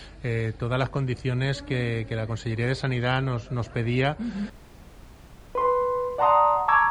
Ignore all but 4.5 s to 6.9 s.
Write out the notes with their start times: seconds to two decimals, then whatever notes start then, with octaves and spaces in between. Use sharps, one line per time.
5.55 B4 C6
6.18 D5 F#5 A5 A#5 C6 D#6
6.68 A5 A#5 C#6 D6 E6 G#6